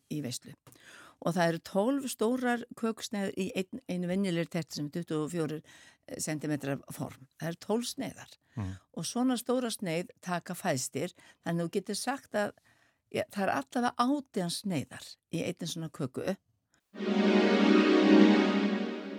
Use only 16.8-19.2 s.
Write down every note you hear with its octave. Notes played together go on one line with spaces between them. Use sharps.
G3 G#3 A#3 C#4 D#4 F#4